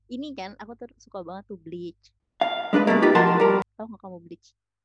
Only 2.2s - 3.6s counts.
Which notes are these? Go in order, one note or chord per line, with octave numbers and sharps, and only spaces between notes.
F5
G#3 D4 A4 B4
B2 E3 G3 A3 A#3
D#4 F4 G4 B4
F3 F#4 A#4 F#5 A5 C6
G3 A#4